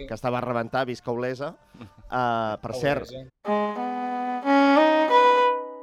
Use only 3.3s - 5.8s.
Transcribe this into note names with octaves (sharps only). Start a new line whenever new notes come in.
G#3
B3
C#4
D#4
B4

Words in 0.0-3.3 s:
que estava a rebentar, visca Olesa. Uh, per cert, Olesa.